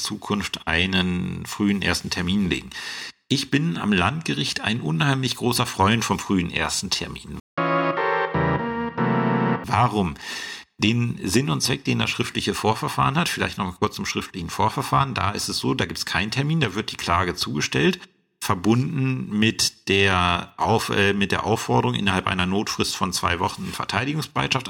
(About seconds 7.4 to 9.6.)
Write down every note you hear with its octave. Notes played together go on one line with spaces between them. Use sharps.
E3 C#4 F4 C#5 D#5
G4 A4 A#4 C5 C#5
E2 C#3 E3 G3 A#4
A#3
C3 E3 F#3 A3 A#3